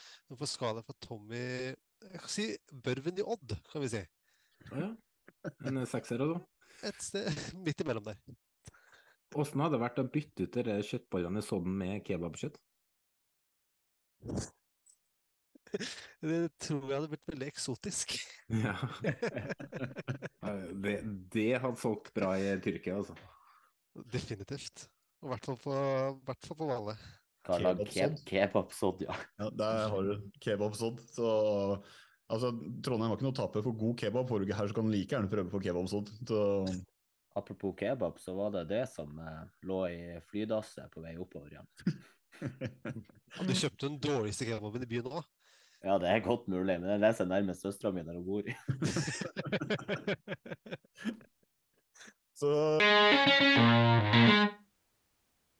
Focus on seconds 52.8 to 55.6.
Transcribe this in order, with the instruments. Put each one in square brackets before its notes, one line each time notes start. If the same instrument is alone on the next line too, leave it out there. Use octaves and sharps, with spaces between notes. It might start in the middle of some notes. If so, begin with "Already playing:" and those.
Already playing: [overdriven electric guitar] G#3
C#4
C#4
C#4
A#2
G#2
A#2
G#3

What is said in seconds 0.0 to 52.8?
Men på skala fra Tommy Jeg kan si Børven i Odd, kan vi si. Ja, En sekser, da? Et sted midt imellom der. Åssen hadde det vært å bytte ut de kjøttbollene i sodden med kebabkjøtt? Det tror jeg hadde blitt veldig eksotisk. Ja. det, det hadde solgt bra i Tyrkia, altså. Definitivt. Og i hvert fall på, hvert fall på Valle. Kebabsodd, ja. ja. Der har du kebabsodd. Så altså, Trondheim har ikke noe å tape for god kebab. Får du ikke her, så kan du like gjerne prøve på kebabsodd. Så... Apropos kebab, så var det det som eh, lå i flydasset på vei oppover igjen. Ja. du kjøpte den dårligste kebaben i byen òg? Ja, det er godt mulig, men den leser nærmest søstera mi der hun bor i. Så